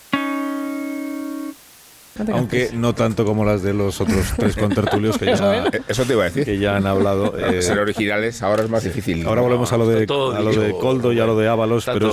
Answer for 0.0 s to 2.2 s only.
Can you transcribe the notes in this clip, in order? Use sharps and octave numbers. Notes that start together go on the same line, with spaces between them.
C#4 D#4